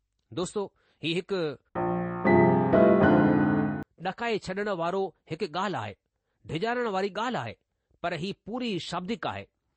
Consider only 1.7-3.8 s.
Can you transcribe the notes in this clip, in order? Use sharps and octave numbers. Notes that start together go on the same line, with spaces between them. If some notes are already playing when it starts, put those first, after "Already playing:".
A#1
A#1 G2 C3 F3 G#4 B6
G3 A3 E4 F4 B4 D#5
A#1 F2 G#2 D3 F4 F#6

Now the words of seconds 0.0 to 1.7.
दोस्तो हीउ हिकु